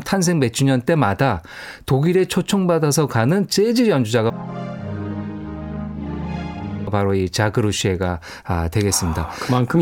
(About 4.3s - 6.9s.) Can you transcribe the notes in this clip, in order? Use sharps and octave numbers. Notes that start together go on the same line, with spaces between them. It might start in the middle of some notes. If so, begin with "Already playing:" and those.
Already playing: C3 F3 G#3 C4
D5 F5
G2 D#3 G#3 D#4
D#2 D#3 G#3
D#2 D3 F3 G#3 D4
F5 G#5
G2 D#3 G#3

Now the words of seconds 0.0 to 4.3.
탄생 몇 주년 때마다 독일에 초청받아서 가는 재즈 연주자가